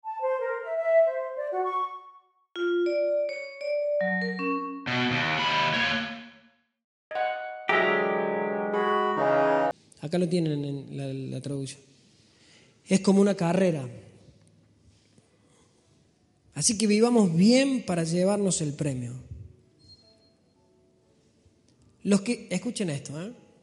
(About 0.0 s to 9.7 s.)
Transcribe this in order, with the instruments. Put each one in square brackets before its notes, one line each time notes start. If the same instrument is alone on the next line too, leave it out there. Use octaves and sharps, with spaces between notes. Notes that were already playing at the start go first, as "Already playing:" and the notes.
[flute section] A5
C5
A#4
E5
E5
C5
D5
F#4
C#6
[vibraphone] F4
D5
C#5
D5
F#3
A#4
C#4
[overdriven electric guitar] B2
D#2
D#2 B5
A#3 C#5
[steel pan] D#5 F#5
[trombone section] D3 E3 F#3 [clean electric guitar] G#3 G4 [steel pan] G#4 E5 A#5
[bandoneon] F#4 B5 [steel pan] G#4
[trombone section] C#3 [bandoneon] E3 D#4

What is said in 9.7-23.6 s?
acá lo tienen en la, la traducción, es como una carrera. Así que vivamos bien para llevarnos el premio. Los que, escuchen esto, ¿eh?